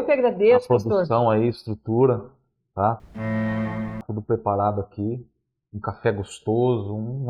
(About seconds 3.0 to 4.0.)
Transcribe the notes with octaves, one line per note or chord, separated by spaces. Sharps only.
A2 F3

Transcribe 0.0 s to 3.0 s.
que a agradeço, pastor. produção aí, estrutura, tá?